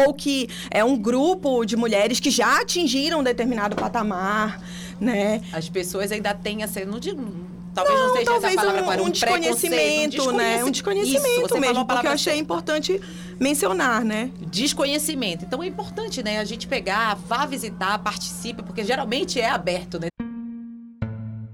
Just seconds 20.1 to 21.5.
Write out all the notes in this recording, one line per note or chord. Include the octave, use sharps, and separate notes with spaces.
A#3
A2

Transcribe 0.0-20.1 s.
Ou que é um grupo de mulheres que já atingiram um determinado patamar, né? As pessoas ainda têm essa. Não digo, talvez não, seja essa talvez palavra agora, um, um, um preconceito, desconhecimento, né? Um Isso, desconhecimento a mesmo, porque palavra eu achei certa. importante mencionar, né? desconhecimento. Então é importante, né, a gente pegar, vá visitar, participe, porque geralmente é aberto, né?